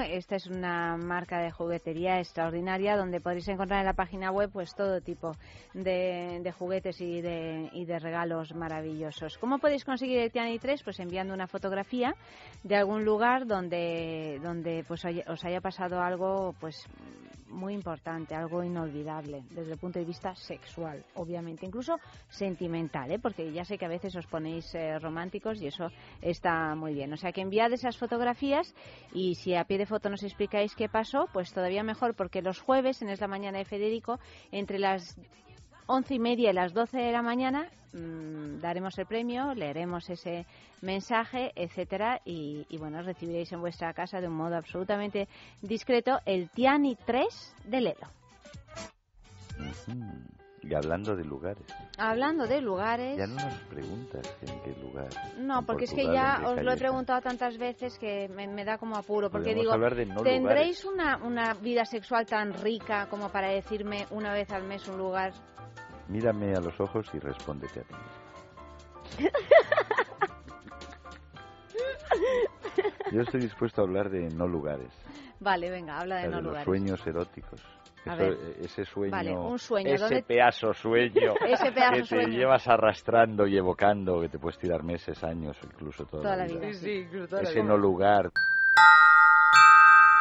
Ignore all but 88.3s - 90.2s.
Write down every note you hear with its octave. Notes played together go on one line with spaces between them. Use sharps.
G6
A5 D#6 F6 A#6 B6
D#6 E6 G6 D7 E7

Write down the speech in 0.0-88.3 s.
Esta es una marca de juguetería extraordinaria donde podréis encontrar en la página web pues todo tipo de, de juguetes y de, y de regalos maravillosos. ¿Cómo podéis conseguir el Tiani 3? Pues enviando una fotografía de algún lugar donde, donde pues os haya pasado algo pues muy importante, algo inolvidable desde el punto de vista sexual, obviamente, incluso sentimental, ¿eh? porque ya sé que a veces os ponéis eh, románticos y eso está muy bien. O sea que enviad esas fotografías y si a pie de foto nos explicáis qué pasó, pues todavía mejor, porque los jueves, en Es la Mañana de Federico, entre las once y media y las 12 de la mañana mm, daremos el premio, leeremos ese mensaje, etcétera, y, y bueno, recibiréis en vuestra casa de un modo absolutamente discreto el Tiani 3 de Lelo. Y hablando de lugares, Hablando de lugares. ya no nos preguntas en qué lugar. No, porque es que ya os lo he preguntado tantas veces que me, me da como apuro. Porque digo, no ¿tendréis una, una vida sexual tan rica como para decirme una vez al mes un lugar? Mírame a los ojos y respóndete a ti. Yo estoy dispuesto a hablar de no lugares, Vale, venga, habla de de no los lugares. sueños eróticos. A Eso, ver. eh, ese sueño, Vale, un sueño, ese ¿dónde- pedazo sueño Ese pedazo que te sueño. llevas arrastrando y evocando, que te puedes tirar meses, años incluso toda, Toda la vida, Sí, sí. sí, toda la ese vida. no lugar